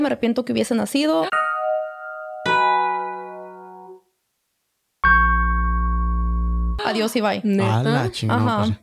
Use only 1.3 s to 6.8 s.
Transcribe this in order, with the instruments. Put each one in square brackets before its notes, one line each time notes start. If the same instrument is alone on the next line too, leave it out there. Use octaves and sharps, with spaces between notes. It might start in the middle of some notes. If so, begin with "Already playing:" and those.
[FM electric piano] D#5 F#5 F6
[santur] F#3 G#5 [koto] B4
[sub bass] A#1 [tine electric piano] C#6 G6